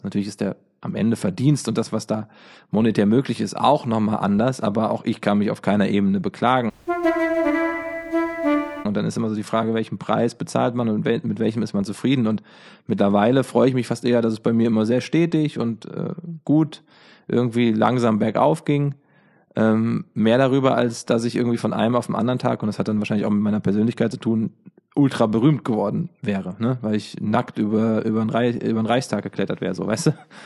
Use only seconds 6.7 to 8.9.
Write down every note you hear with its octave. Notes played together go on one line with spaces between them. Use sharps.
F4
E4
E4
E4
D4
E4
E4
D4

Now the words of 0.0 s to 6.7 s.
Natürlich ist der am Ende Verdienst und das, was da monetär möglich ist, auch nochmal anders, aber auch ich kann mich auf keiner Ebene beklagen